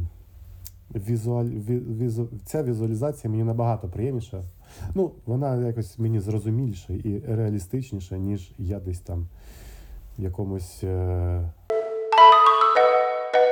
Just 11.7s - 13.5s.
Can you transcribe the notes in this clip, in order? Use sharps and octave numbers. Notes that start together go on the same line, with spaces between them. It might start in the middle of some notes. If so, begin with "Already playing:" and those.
Already playing: A4 E5
A5
A4 E5 B5
D#6
C#6
E6
B4 D#5 F#5
B4 D#5 F#5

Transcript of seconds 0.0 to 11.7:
Візуаль... Візу... Ця візуалізація мені набагато приємніша. Ну, вона якось мені зрозуміліша і реалістичніша, ніж я десь там в якомусь е...